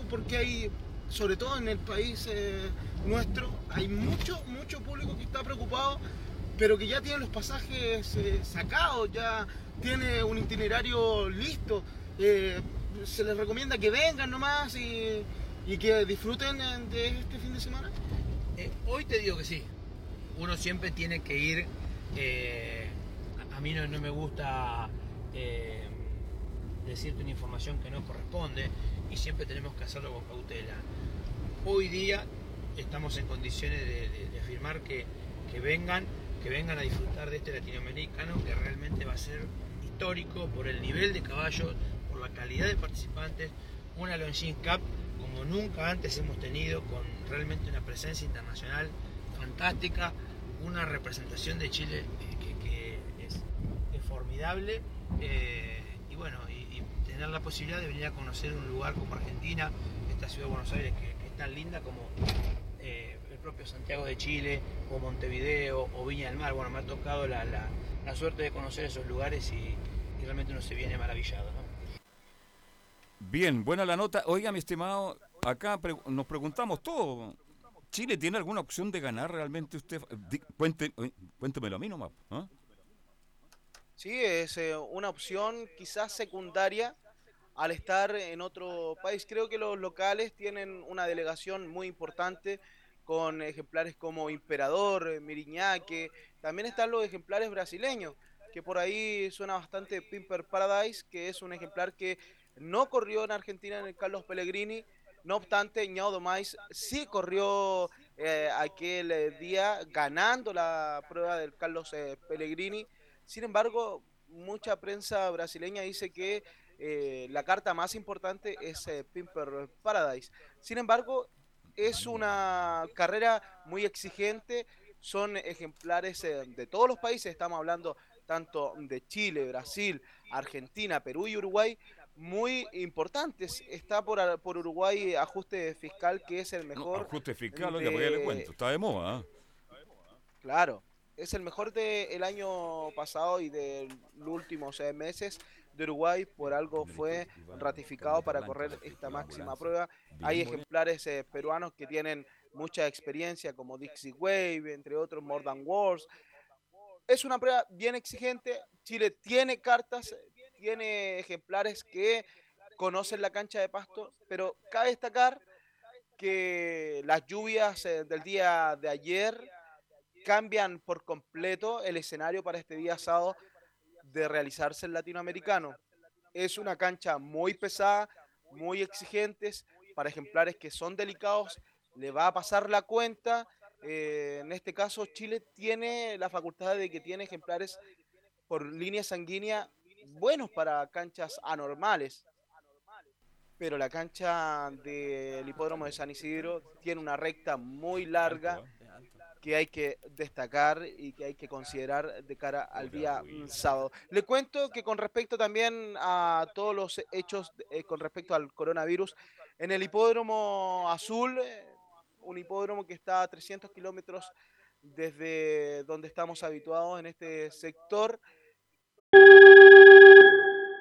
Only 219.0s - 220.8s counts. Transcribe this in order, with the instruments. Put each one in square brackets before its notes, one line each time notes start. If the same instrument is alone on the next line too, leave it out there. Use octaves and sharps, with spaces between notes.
[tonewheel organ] G4 G#6